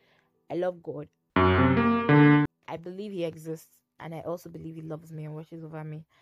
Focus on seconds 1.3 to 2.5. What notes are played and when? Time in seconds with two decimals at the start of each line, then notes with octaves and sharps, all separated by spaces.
1.36 F#2
1.58 C3
1.77 A#3
2.09 D3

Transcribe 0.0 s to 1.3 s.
I love God.